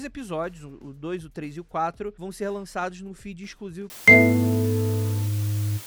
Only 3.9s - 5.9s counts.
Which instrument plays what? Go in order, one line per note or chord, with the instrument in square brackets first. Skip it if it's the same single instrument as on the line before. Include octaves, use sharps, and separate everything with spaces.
[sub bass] G#2 [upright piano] A3 B3 E4 [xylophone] C7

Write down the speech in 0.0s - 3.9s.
episódios, o 2, o 3 e o 4, vão ser lançados no feed exclusivo